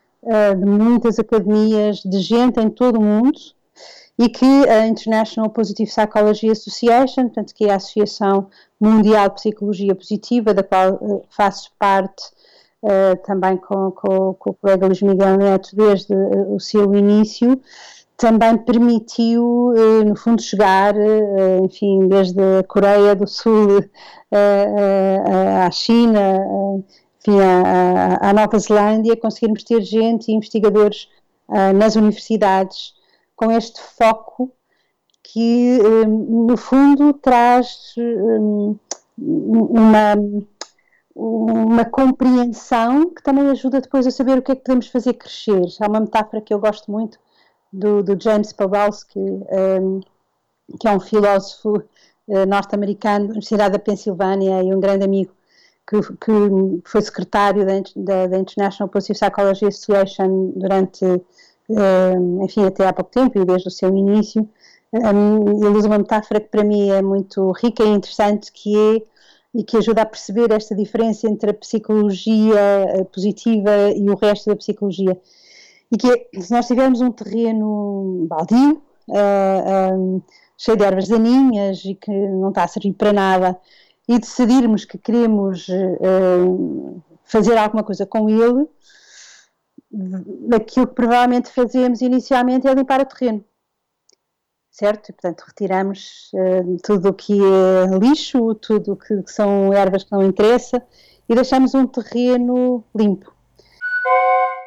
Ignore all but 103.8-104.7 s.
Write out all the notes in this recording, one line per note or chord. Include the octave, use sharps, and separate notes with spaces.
F#6
C5 F#5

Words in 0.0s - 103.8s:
uh, de muitas academias, de gente em todo o mundo, e que a International Positive Psychology Association, portanto, que é a Associação Mundial de Psicologia Positiva, da qual uh, faço parte uh, também com, com, com, o colega Luís Miguel Neto desde o seu início, também permitiu, no fundo, chegar, enfim, desde a Coreia do Sul à China, enfim, à, à Nova Zelândia, conseguirmos ter gente e investigadores nas universidades com este foco que, no fundo, traz uma, uma compreensão que também ajuda depois a saber o que é que podemos fazer crescer. Há uma metáfora que eu gosto muito do, do James Pawelski, um, que é um filósofo uh, norte-americano da Universidade da Pensilvânia e um grande amigo que, que foi secretário da, da, da, International Positive Psychology Association durante, uh, enfim, até há pouco tempo e desde o seu início. Um, ele usa uma metáfora que para mim é muito rica e interessante, que é e que ajuda a perceber esta diferença entre a psicologia eh, positiva e o resto da psicologia e que é, se nós tivermos um terreno baldio, uh, um, cheio de ervas daninhas e que não está a servir para nada, e decidirmos que queremos uh, fazer alguma coisa com ele, aquilo que provavelmente fazemos inicialmente é limpar o terreno. Certo? E, portanto, retiramos uh, tudo o que é lixo, tudo o que, que são ervas que não interessa e deixamos um terreno limpo.